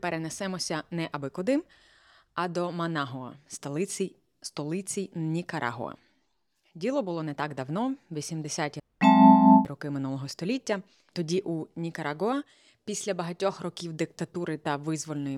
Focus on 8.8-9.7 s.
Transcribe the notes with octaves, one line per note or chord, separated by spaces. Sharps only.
F#3 G#3 C4 E5 A5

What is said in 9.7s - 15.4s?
роки минулого століття. Тоді у Нікарагуа, після багатьох років диктатури та визвольної